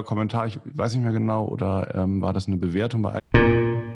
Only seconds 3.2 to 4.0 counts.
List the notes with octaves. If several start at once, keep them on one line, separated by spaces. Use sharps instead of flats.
A#2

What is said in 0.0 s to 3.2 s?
Kommentar, ich weiß nicht mehr genau, oder ähm, war das eine Bewertung bei